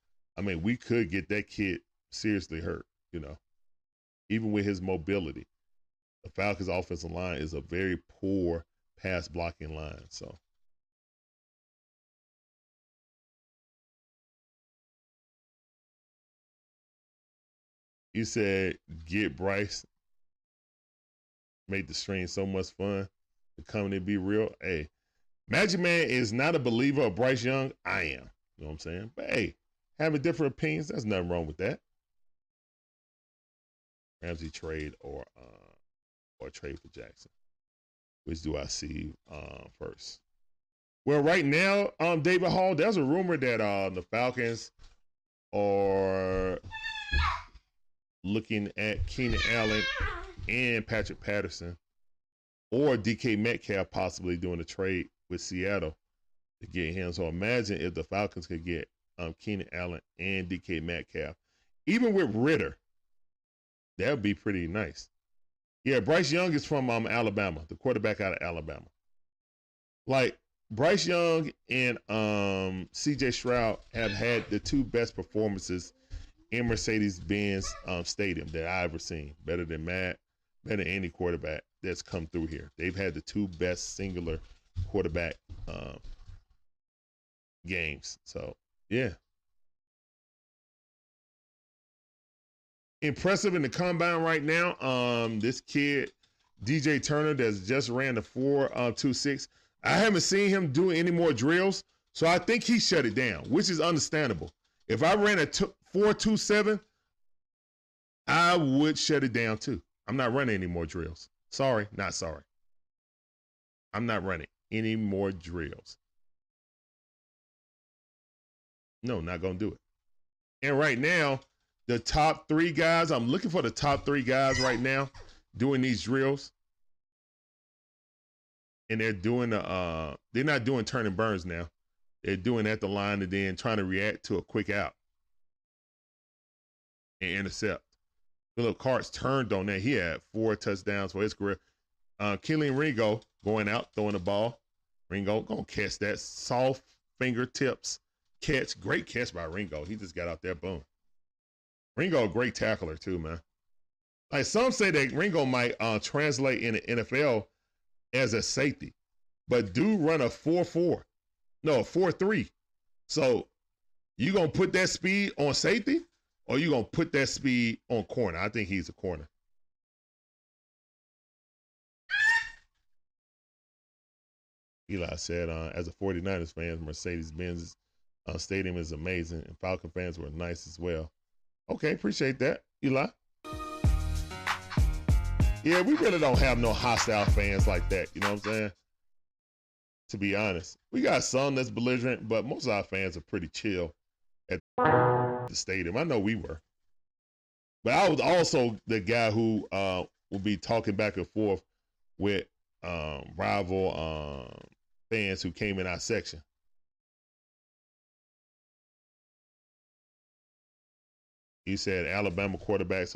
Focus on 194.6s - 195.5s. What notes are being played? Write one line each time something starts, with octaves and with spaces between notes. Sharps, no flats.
B3
D#3
B2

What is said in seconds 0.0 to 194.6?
I mean, we could get that kid seriously hurt, you know, even with his mobility. The Falcons' offensive line is a very poor pass blocking line. So You said get Bryce, made the stream so much fun. The company be real. Hey, Magic Man is not a believer of Bryce Young. I am. You know what I'm saying? But hey, having different opinions, there's nothing wrong with that. Ramsey trade or uh, or trade for Jackson. Which do I see uh, first? Well, right now, um, David Hall, there's a rumor that uh, the Falcons are looking at Keenan Allen and Patrick Peterson or DK Metcalf possibly doing a trade with Seattle to get him. So imagine if the Falcons could get um, Keenan Allen and DK Metcalf, even with Ridder, that would be pretty nice. Yeah, Bryce Young is from um, Alabama, the quarterback out of Alabama. Like Bryce Young and um, CJ Stroud have had the two best performances in Mercedes Benz um, Stadium that I've ever seen. Better than Matt, better than any quarterback that's come through here. They've had the two best singular quarterback um, games. So yeah. Impressive in the combine right now. Um, this kid, DJ Turner, that's just ran the four uh, two six. I haven't seen him do any more drills, so I think he shut it down, which is understandable. If I ran a t- 427, I would shut it down too. I'm not running any more drills. Sorry, not sorry. I'm not running any more drills. No, not to do it. And right now, the top three guys, I'm looking for the top three guys right now doing these drills. And they're doing the, uh, they're not doing turning burns now. They're doing at the line and then trying to react to a quick out and intercept. Philip Carts turned on that. He had four touchdowns for his career. Uh, Kelee Ringo going out, throwing the ball. Ringo gonna catch that soft fingertips catch. Great catch by Ringo. He just got out there, boom. Ringo, a great tackler too, man. Like some say that Ringo might uh, translate in the NFL as a safety, but do run a four four, no a four three. So you gonna put that speed on safety? or you gonna put that speed on corner? I think he's a corner. Eli said, uh, as a 49ers fan, Mercedes Benz uh, Stadium is amazing, and Falcon fans were nice as well. Okay, appreciate that, Eli. Yeah, we really don't have no hostile fans like that. You know what I'm saying? To be honest, we got some that's belligerent, but most of our fans are pretty chill at